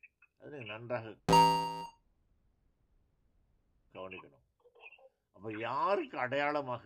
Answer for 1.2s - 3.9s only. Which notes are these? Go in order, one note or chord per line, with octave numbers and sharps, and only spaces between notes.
A1 A#5